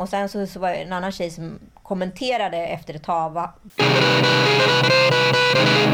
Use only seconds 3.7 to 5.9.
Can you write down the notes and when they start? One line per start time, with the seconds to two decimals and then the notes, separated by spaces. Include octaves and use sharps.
3.79 C3 D#3 G3 G#4
3.96 C5
4.01 B4
4.23 B4
4.46 G#4
4.60 C5
4.68 B4
4.83 B4
4.90 C5
5.11 B4
5.33 B4
5.55 C3 D#3 G#3 C5
5.66 B4
5.75 G#4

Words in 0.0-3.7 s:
Och sen så, så var det en annan tjej som kommenterade efter ett tag vad,